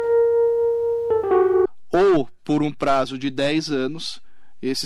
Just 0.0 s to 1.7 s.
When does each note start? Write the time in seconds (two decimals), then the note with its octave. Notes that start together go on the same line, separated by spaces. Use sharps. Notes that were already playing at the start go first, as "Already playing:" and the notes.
Already playing: A#4
1.10 A4
1.23 G4
1.31 F#4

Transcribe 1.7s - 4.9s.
ou por um prazo de 10 anos esse